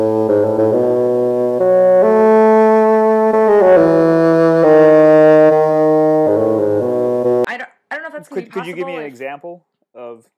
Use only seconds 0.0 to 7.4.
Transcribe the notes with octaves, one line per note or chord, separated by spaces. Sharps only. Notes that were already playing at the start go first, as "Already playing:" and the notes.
Already playing: A2
G#2
A2
A2
B2
F#3
A3
A3
G#3
F#3
E3
D#3
D#3
G#2
A2
G#2
B2
B2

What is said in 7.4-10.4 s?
I don't. I don't know if that's Could, be could possible. you give me an example of?